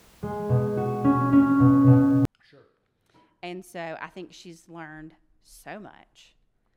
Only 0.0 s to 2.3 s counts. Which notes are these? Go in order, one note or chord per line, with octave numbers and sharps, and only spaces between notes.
G#3
B2
F#4
C#4
C#4
B2
B2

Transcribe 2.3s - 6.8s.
Sure. And so I think she's learned so much.